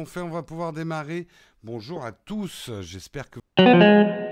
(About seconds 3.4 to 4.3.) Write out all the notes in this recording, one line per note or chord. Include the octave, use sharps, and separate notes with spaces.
F#3
B3
F3
G#3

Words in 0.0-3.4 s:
faits, on va pouvoir démarrer. Bonjour à tous, j'espère que